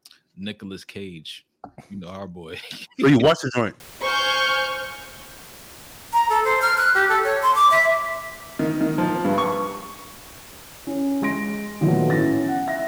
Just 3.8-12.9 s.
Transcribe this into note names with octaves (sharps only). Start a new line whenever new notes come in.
C5 G#5 C#6 F6 G6
A#5
A4
C5
F6
F#6
G4
A4
C#5
C6
D6
E5
D#3
D#3
F3
G2
C#6
C#4
G#3 C6 A#6 D7
A#2 D#3 F3 F#3 A3 B3
A2 C#4 A6 A#6
F#5
E5 A#6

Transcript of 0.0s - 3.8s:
Nicolas Cage. You know our boy. So you watch the joint?